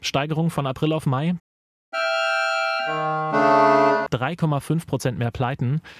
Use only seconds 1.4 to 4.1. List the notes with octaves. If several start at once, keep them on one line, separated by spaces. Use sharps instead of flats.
E5 G5 F6
D#3
C#3 A3 D4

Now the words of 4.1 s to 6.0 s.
3,5 Prozent mehr Pleiten.